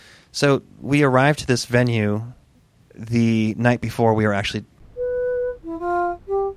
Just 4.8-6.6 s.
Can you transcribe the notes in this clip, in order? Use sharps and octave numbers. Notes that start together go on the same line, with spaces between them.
B4
E4
F4
G4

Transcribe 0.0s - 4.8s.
so we arrived to this venue the night before we were actually